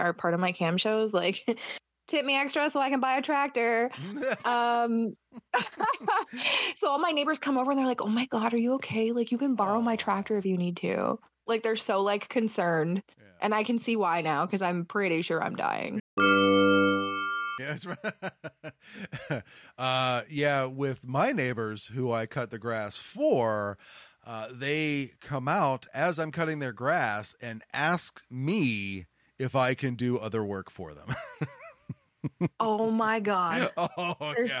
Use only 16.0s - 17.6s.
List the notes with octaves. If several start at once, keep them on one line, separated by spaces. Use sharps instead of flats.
G2 D6 F6 C#7